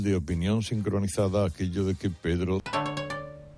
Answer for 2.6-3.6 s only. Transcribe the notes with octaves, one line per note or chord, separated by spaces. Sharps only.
B4
D3 A3 C#5
C#5
C#5
D5